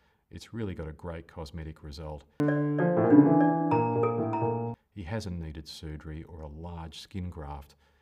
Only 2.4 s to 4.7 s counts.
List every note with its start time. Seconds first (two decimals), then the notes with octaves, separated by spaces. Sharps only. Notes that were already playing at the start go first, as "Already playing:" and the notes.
Already playing: D3
2.48 D5
2.79 F3 D5
2.97 A2
3.04 A#2
3.10 C#3 D4
3.18 D3
3.26 E3
3.41 D5
3.71 A#2 A#5
3.95 A#2
4.03 A4
4.18 A2
4.33 A#5
4.41 A#2